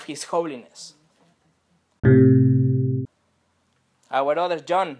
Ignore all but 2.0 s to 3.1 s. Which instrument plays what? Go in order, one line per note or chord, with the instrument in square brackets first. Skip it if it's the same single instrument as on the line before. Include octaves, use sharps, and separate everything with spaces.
[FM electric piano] A2 C3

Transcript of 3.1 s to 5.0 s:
Our other John